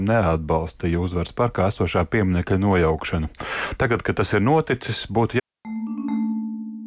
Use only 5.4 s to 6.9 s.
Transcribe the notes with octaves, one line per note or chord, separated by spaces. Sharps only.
A3
A#3
D4
C#4
A3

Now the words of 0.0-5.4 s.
neatbalstīja uzvaras parkā esošā pieminiekļa nojaukšanu. Tagad, kad tas ir noticis, būtu